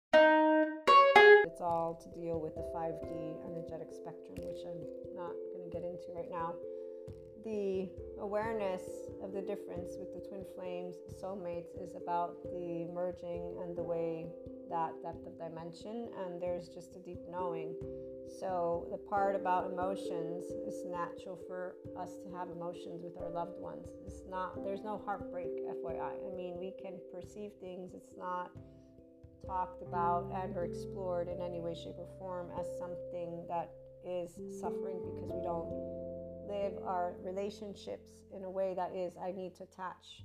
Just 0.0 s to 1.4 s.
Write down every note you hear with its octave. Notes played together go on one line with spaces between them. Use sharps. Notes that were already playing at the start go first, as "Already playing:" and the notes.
D#4
C#5
G#4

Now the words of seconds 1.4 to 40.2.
it's all to deal with the 5D energetic spectrum, which I'm not going to get into right now the awareness of the difference with the twin flames soulmates is about the merging and the way that depth of dimension and there's just a deep knowing. So the part about emotions is natural for us to have emotions with our loved ones. It's not there's no heartbreak fyi i mean we can perceive things. It's not talked about and or explored in any way shape or form as something that is suffering because we don't live our relationships in a way that is I need to attach